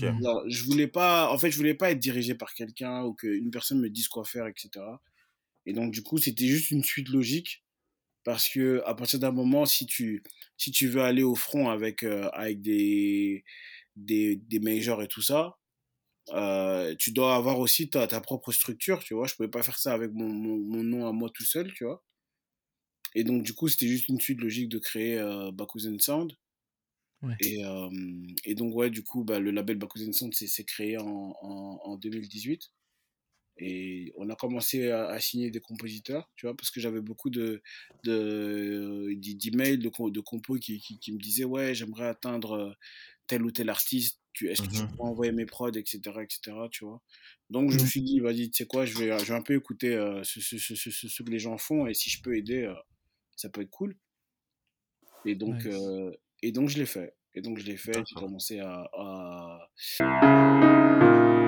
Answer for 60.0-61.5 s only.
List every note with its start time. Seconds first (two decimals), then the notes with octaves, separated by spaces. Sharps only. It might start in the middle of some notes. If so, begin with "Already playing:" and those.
Already playing: C2
60.22 C#3
60.62 D#4
61.01 A#2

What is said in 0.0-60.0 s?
Mhm. Genre, je voulais pas, en fait, je voulais pas être dirigé par quelqu'un ou qu'une personne me dise quoi faire, etc. Et donc, du coup, c'était juste une suite logique parce que à partir d'un moment, si tu, si tu veux aller au front avec, euh, avec des, des, des majors et tout ça, euh, tu dois avoir aussi ta, ta propre structure, tu vois. Je pouvais pas faire ça avec mon, mon, mon nom à moi tout seul, tu vois. Et donc, du coup, c'était juste une suite logique de créer euh, Bakuzen Sound. Ouais. Et, euh, et donc, ouais, du coup, bah, le label Bakuzen Sound s'est créé en, en, en 2018. Et on a commencé à, à signer des compositeurs, tu vois, parce que j'avais beaucoup de de- d'emails, de, de compos qui, qui, qui me disaient, ouais, j'aimerais atteindre euh, tel ou tel artiste, tu, est-ce que tu Mhm. peux envoyer mes prods, etc., etc., tu vois. Donc, je me suis dit, vas-y, tu sais quoi, je vais, je vais un peu écouter euh, ce, ce, ce, ce, ce que les gens font, et si je peux aider, euh, ça peut être cool. Et donc, Nice. euh, et donc je l'ai fait. Et donc je l'ai fait. J'ai commencé à, à,